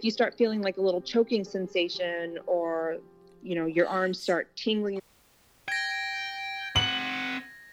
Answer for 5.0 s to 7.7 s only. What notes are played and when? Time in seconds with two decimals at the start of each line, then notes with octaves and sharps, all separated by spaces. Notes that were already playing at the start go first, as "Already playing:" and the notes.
5.68 G5 G#6 A#6
6.76 C4 F#5 F#7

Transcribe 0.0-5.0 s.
you start feeling like a little choking sensation or, you know, your arms start tingling